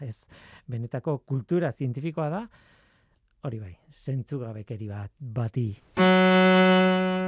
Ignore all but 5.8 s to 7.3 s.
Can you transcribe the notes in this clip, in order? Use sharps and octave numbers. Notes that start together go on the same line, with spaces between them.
F#3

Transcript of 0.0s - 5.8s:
ez? Benetako kultura zientifikoa da, hori bai, zentzugabekeri bat bati